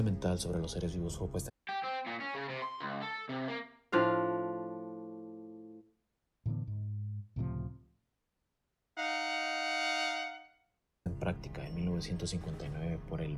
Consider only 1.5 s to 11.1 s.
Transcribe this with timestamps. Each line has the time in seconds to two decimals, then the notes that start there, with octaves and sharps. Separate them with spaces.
1.69 G4
1.83 C4
2.06 A#2
2.20 C#4
2.34 C#3
2.49 C3
2.62 C6
2.80 C#2
3.02 A4
3.29 C3
3.48 A#3
3.92 A2 F3 D4 F5
6.46 A2 D3 E3 B3
6.67 G#2
7.36 C#2 A2 C3 F3
8.99 D#4 F5 F#5